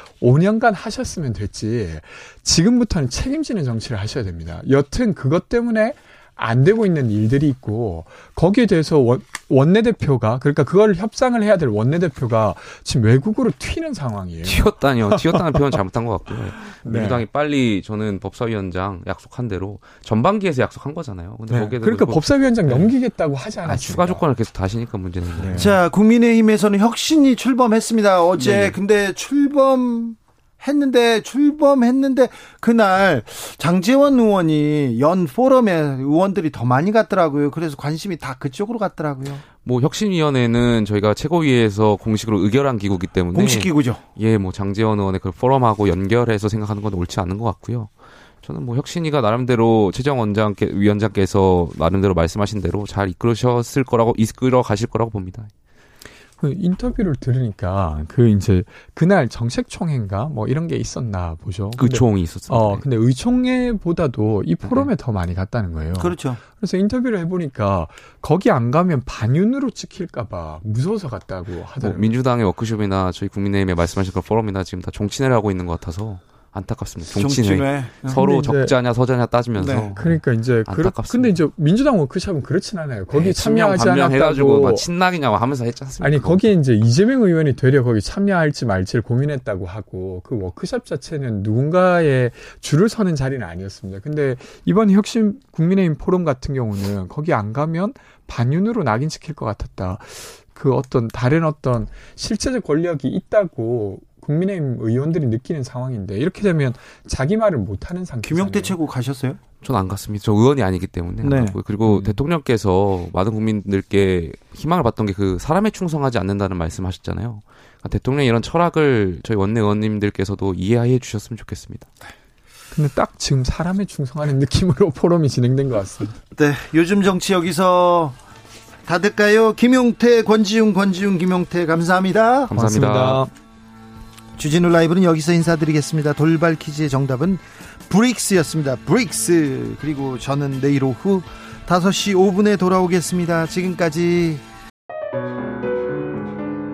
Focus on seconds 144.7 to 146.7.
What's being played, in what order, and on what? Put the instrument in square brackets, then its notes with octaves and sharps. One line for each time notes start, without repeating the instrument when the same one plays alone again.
[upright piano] D#5
D5
[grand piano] B2 [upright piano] C#5
[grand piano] C#2
[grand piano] F#3 [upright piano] B4
[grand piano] D3
G#2
D4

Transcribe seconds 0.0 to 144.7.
5년간 하셨으면 됐지. 지금부터는 책임지는 정치를 하셔야 됩니다. 여튼 그것 때문에 안 되고 있는 일들이 있고 거기에 대해서 원, 원내대표가 그러니까 그걸 협상을 해야 될 원내대표가 지금 외국으로 튀는 상황이에요. 튀었다니요. 튀었다는 표현 잘못한 것 같고요. 네. 민주당이 빨리 저는 법사위원장 약속한 대로 전반기에서 약속한 거잖아요. 근데 네. 거기에 그러니까 법사위원장 네. 넘기겠다고 하지 아, 않았습니까? 추가 조건을 계속 다시니까 문제는. 네. 자, 국민의힘에서는 혁신이 출범했습니다. 어제 네네. 근데 출범 했는데 출범했는데 그날 장재원 의원이 연 포럼에 의원들이 더 많이 갔더라고요. 그래서 관심이 다 그쪽으로 갔더라고요. 뭐 혁신위원회는 저희가 최고위에서 공식으로 의결한 기구이기 때문에 공식 기구죠. 예, 뭐 장재원 의원의 그 포럼하고 연결해서 생각하는 건 옳지 않은 것 같고요. 저는 뭐 혁신위가 나름대로 최정 원장께 위원장께서 나름대로 말씀하신 대로 잘 이끌으셨을 거라고 이끌어 가실 거라고 봅니다. 그 인터뷰를 들으니까 그 이제 그날 정책총회인가 뭐 이런 게 있었나 보죠. 의총이 있었습니다. 어, 근데 의총회보다도 이 포럼에 더 많이 갔다는 거예요. 그렇죠. 그래서 인터뷰를 해보니까 거기 안 가면 반윤으로 찍힐까봐 무서워서 갔다고 뭐 하더라고요. 민주당의 워크숍이나 저희 국민의힘에 말씀하신 그런 포럼이나 지금 다 정치를 하고 있는 것 같아서 안타깝습니다. 정치회 정치회. 서로 이제- 적자냐 서자냐 따지면서 네. 그러니까 이제 그 안타깝습니다. 근데 이제 민주당 워크숍은 그렇진 않아요. 거기 네, 참여하지 않았다고. 막 친낙이냐고 하면서 했지 않습니까? 아니 거기에 이제 이재명 의원이 되려 거기 참여할지 말지를 고민했다고 하고 그 워크숍 자체는 누군가의 줄을 서는 자리는 아니었습니다. 근데 이번 혁신 국민의힘 포럼 같은 경우는 거기 안 가면 반윤으로 낙인 찍힐 것 같았다. 그 어떤 다른 어떤 실체적 권력이 있다고 국민의힘 의원들이 느끼는 상황인데 이렇게 되면 자기 말을 못 하는 상태. 김용태 최고 가셨어요? 전 안 갔습니다. 저 의원이 아니기 때문에 안 네. 그리고 음. 대통령께서 많은 국민들께 희망을 받던 게 그 사람에 충성하지 않는다는 말씀하셨잖아요. 그러니까 대통령의 이런 철학을 저희 원내 의원님들께서도 이해해 주셨으면 좋겠습니다. 근데 딱 지금 사람에 충성하는 느낌으로 포럼이 진행된 것 같습니다. 네, 요즘 정치 여기서 다 될까요? 김용태, 권지웅, 권지웅, 김용태 감사합니다. 감사합니다. 고맙습니다. 주진우 라이브는 여기서 인사드리겠습니다. 돌발 퀴즈의 정답은 브릭스였습니다. 브릭스. 그리고 저는 내일 오후 5시 5분에 돌아오겠습니다. 지금까지